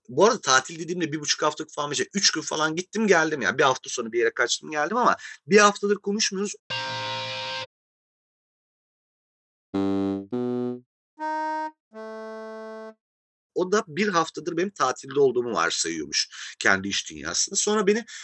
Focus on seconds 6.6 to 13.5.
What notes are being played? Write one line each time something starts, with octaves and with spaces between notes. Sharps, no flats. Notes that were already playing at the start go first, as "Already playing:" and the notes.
C5 A#5
G2
B2
D#4
A3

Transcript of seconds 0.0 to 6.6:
Bu arada tatil dediğimde bir buçuk haftalık falan şey. Üç gün falan gittim geldim yani. Bir hafta sonra bir yere kaçtım geldim ama bir haftadır konuşmuyoruz.